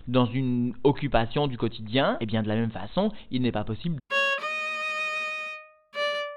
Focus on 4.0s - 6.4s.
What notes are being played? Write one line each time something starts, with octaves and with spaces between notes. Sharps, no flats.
C#5
D#5
D5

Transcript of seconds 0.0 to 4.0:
dans une occupation du quotidien, et eh bien de la même façon, il n'est pas possible